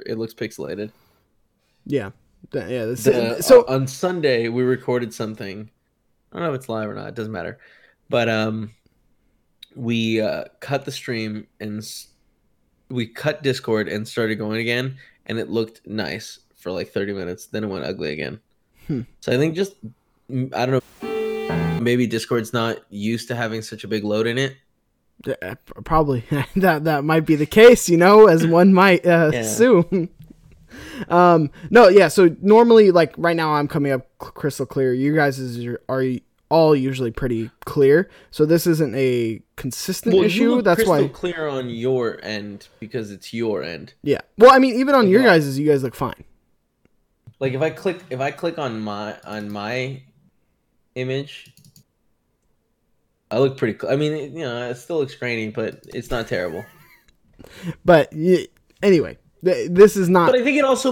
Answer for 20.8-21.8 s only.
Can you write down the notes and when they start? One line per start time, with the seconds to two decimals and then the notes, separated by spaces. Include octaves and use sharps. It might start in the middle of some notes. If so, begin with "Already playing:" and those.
21.01 A3 G4
21.49 E2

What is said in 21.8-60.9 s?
maybe Discord's not used to having such a big load in it. uh, probably that that might be the case, you know, as one might uh, Yeah. assume. um, no, yeah. So normally, like right now, I'm coming up crystal clear. You guys is are all usually pretty clear. So this isn't a consistent you issue. That's why. clear on your end because it's your end. Yeah. Well, I mean, even on your Yeah. guys, you guys look fine. Like if I click if I click on my on my image, I look pretty. Cl- I mean, you know, it still looks grainy, but it's not terrible. But anyway, th- this is not. But I think it also